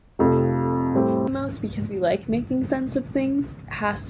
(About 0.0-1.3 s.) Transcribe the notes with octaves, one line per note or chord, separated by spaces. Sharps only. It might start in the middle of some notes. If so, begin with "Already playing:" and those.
F1 F2 C3 F3 A3
A2 G3 C4 G4